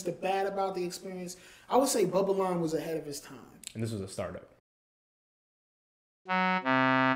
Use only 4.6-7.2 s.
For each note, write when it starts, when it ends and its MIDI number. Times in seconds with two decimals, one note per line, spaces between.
6.28 6.57 54
6.64 7.12 48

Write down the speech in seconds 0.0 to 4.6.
The bad about the experience? I would say Bubbleon was ahead of its time. And this was a startup.